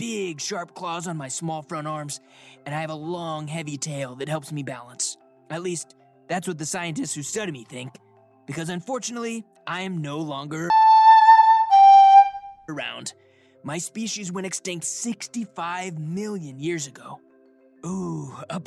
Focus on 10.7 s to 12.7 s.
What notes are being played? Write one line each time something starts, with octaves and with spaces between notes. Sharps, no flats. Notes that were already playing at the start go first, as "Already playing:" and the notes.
Already playing: A5
G5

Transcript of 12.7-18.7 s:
around. My species went extinct 65 million years ago. Ooh, up